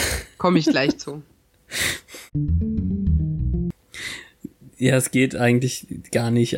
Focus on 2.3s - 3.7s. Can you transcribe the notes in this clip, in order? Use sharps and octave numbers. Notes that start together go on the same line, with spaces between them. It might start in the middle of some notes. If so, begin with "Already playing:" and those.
D3
E2
A3
F#2
G3
D#2
D#3
B1
F3